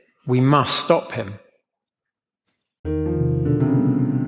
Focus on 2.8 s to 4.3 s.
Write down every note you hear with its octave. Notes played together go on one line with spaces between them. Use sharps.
E2 D#3
F3
C3 D#3
B2 D3
C3
C#3
G3 B3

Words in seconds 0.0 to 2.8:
we must stop him.